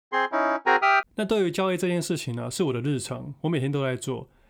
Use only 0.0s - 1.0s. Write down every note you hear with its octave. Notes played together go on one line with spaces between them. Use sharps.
C4 G#4 C6
C#4 D#4 E4
C4 F#4 G#4 A#4 G#5 A#5
G4 E5 G5 D#6 F6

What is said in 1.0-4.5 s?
那对于交易这件事情呢、是我的日常，我每天都在做，